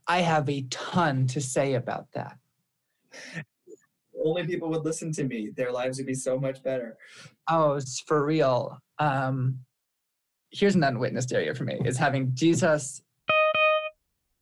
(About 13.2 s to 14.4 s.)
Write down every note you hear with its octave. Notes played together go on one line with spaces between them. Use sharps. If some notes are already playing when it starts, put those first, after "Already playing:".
D#5
D#5